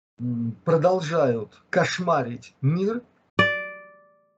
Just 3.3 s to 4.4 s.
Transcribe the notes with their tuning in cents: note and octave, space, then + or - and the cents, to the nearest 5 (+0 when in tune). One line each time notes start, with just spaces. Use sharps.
D5 -5